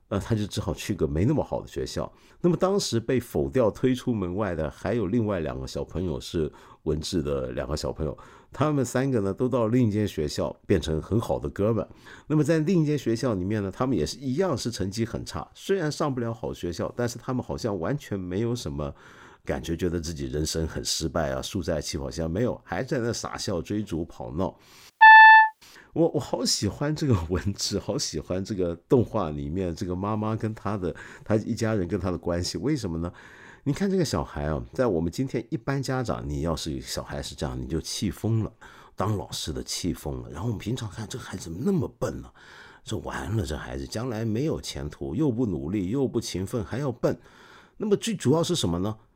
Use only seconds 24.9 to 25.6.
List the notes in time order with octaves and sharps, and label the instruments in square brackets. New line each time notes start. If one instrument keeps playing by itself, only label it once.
[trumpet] A5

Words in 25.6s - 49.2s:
我我好喜欢这个 文字，好喜欢这个动画里面这个妈妈跟他的他一家人跟他的关系，为什么呢？你看这个小孩啊，在我们今天一般家长，你要是小孩是这样，你就气疯了，当老师的气疯了。然后我们平常看这个孩子怎么那么笨呢？这完了，这孩子将来没有前途，又不努力，又不勤奋，还要笨。那么最主要是什么呢？